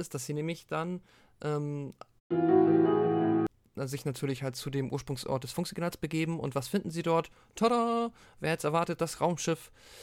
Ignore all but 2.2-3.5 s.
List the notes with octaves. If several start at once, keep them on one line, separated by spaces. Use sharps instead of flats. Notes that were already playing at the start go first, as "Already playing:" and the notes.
E3 F4
A2 F#4
E3 G4
A2 G#4
E3
A2